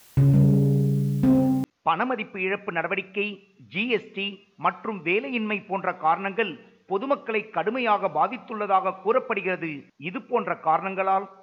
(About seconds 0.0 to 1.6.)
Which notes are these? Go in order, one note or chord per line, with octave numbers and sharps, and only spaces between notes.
C#3
G3
C4